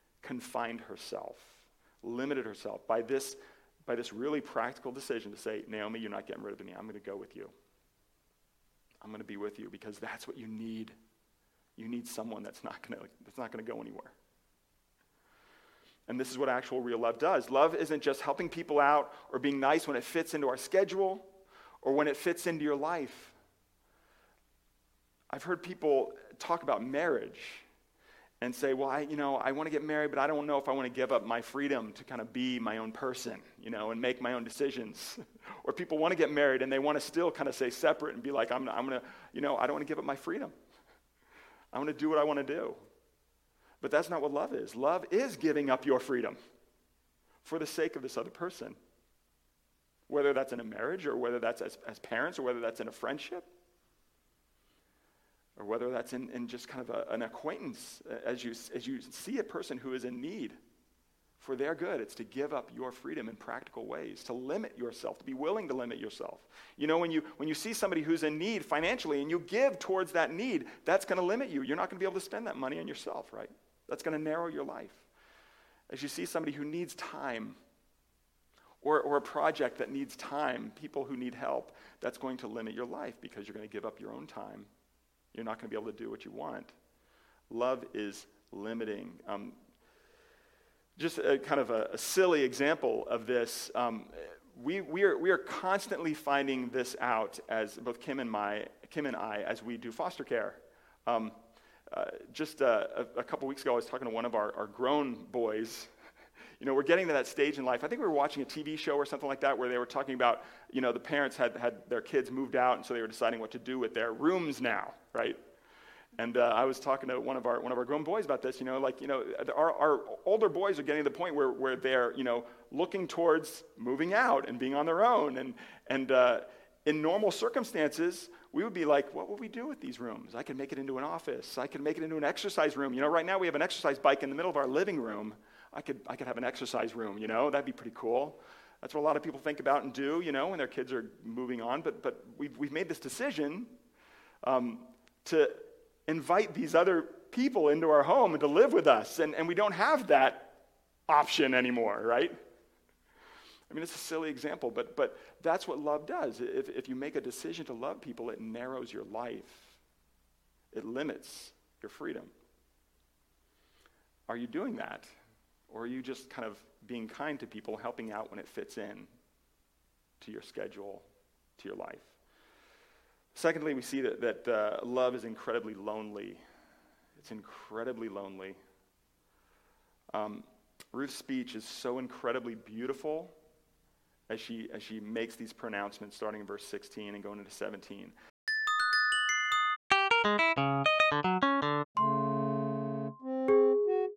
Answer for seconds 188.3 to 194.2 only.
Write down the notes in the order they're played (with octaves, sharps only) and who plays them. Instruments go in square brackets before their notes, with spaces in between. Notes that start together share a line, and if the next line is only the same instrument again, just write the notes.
[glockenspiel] A6
D#6
F#6
A6
F#7
C7
D#6
[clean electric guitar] G4
A#4
G#3
E4
C#3
D#5
D#5
D3
F#3
C#4
D3
[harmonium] C#3 A3 [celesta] C6
[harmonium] C4
[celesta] G#4
[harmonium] F#4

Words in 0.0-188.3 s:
confined herself, limited herself by this by this really practical decision to say, Naomi, you're not getting rid of me. I'm going to go with you. I'm going to be with you because that's what you need. You need someone that's not going to, that's not going to go anywhere. And this is what actual real love does. Love isn't just helping people out or being nice when it fits into our schedule or when it fits into your life. I've heard people talk about marriage and say, well, I, you know, I want to get married, but I don't know if I want to give up my freedom to kind of be my own person, you know, and make my own decisions. or people want to get married and they want to still kind of stay separate and be like, I'm, I'm going to, you know, I don't want to give up my freedom. I want to do what I want to do. But that's not what love is. Love is giving up your freedom for the sake of this other person. Whether that's in a marriage or whether that's as, as parents or whether that's in a friendship or whether that's in, in just kind of a, an acquaintance uh, as you, as you see a person who is in need for their good. It's to give up your freedom in practical ways, to limit yourself, to be willing to limit yourself. You know, when you, when you see somebody who's in need financially and you give towards that need, that's going to limit you. You're not going to be able to spend that money on yourself, right? That's going to narrow your life. As you see somebody who needs time, or, or a project that needs time, people who need help, that's going to limit your life because you're going to give up your own time you're not going to be able to do what you want. Love is limiting. Um, just a kind of a, a, silly example of this. Um, we, we, are, we are constantly finding this out as both Kim and, my, Kim and I as we do foster care. Um, uh, just uh, a, a, couple weeks ago, I was talking to one of our, our grown boys you know, we're getting to that stage in life. I think we were watching a TV show or something like that where they were talking about, you know, the parents had, had their kids moved out, and so they were deciding what to do with their rooms now, right? And uh, I was talking to one of our one of our grown boys about this. You know, like you know, our, our older boys are getting to the point where, where they're you know looking towards moving out and being on their own. And and uh, in normal circumstances, we would be like, what would we do with these rooms? I could make it into an office. I could make it into an exercise room. You know, right now we have an exercise bike in the middle of our living room. I could, I could have an exercise room, you know, that'd be pretty cool. That's what a lot of people think about and do, you know, when their kids are moving on. But, but we've, we've made this decision um, to invite these other people into our home and to live with us. And, and we don't have that option anymore, right? I mean, it's a silly example, but, but that's what love does. If, if you make a decision to love people, it narrows your life, it limits your freedom. Are you doing that? Or are you just kind of being kind to people, helping out when it fits in to your schedule, to your life? Secondly, we see that, that uh, love is incredibly lonely. It's incredibly lonely. Um, Ruth's speech is so incredibly beautiful as she, as she makes these pronouncements starting in verse 16 and going into 17